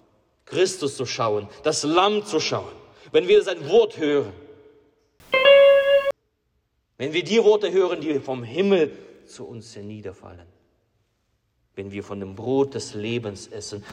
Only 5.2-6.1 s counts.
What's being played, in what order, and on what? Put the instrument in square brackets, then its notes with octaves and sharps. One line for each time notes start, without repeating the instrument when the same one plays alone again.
[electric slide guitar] C5
C#5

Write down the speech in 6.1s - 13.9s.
wenn wir die Worte hören, die vom Himmel zu uns herniederfallen, wenn wir von dem Brot des Lebens essen.